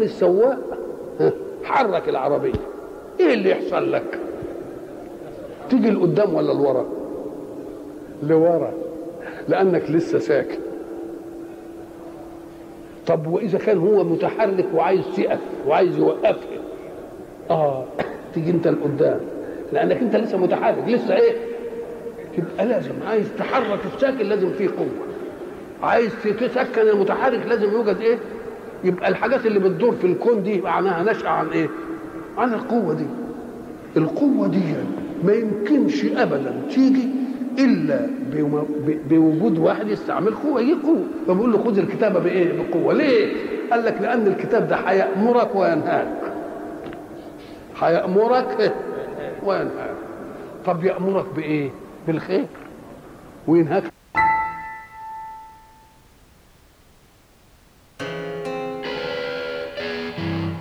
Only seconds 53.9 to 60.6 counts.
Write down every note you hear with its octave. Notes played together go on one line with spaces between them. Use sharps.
A5 E6 B6
C#3 E3 F3
C4
G#4 B4 C#5
G#4 D5
G2 E3